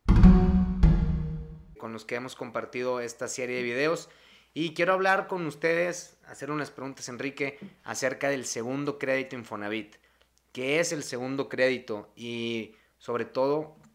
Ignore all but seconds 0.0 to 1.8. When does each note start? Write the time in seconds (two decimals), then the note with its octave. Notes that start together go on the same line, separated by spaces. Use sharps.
0.09 F#3
0.16 D#3
0.23 F#3
0.83 D#3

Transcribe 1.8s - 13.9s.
con los que hemos compartido esta serie de videos. Y quiero hablar con ustedes, hacer unas preguntas, Enrique, acerca del segundo crédito Infonavit. ¿Qué es el segundo crédito? Y sobre todo,